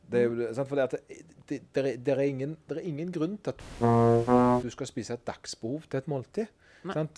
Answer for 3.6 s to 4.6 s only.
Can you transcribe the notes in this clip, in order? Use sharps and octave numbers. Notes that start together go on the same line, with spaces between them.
A#2
B2